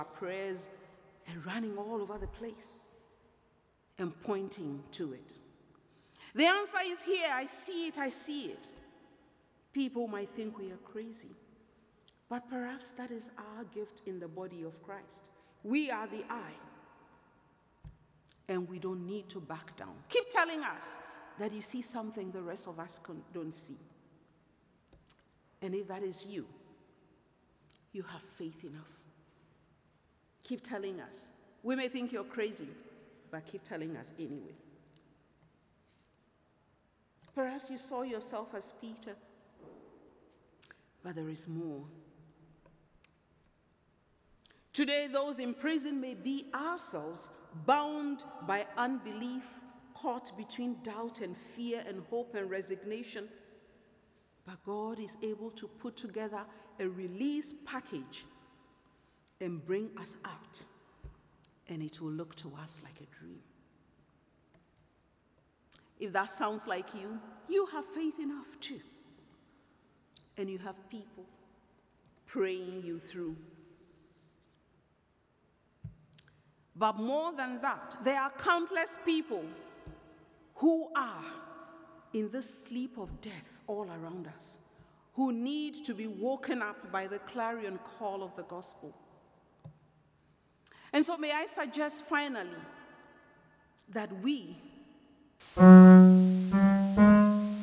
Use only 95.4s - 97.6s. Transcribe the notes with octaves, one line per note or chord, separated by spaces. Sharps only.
F#3
G3
G#3